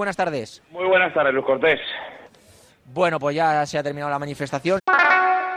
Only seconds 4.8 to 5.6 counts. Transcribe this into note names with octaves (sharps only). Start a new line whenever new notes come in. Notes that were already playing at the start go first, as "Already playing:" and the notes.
F#4
C#4
F4
D4
F#4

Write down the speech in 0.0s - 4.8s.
buenas tardes. Muy buenas tardes, Luis Cortés. Bueno, pues ya se ha terminado la manifestación,